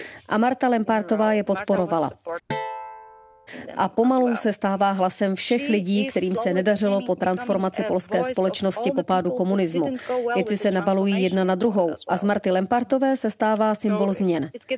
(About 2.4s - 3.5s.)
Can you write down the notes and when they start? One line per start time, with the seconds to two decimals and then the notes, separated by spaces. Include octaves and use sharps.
2.50 A4 C5 E5 B5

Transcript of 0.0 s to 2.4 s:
A Marta Lempartová je podporovala.